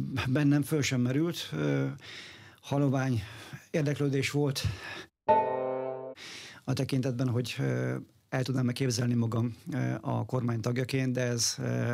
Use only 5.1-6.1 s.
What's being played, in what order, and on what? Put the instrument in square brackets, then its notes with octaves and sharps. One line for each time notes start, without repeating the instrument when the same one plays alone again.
[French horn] C3 [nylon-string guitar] A4 B4 D#5 [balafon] A5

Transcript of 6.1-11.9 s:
a tekintetben, hogy el tudnám -e képzelni magam a kormány tagjaként, de ez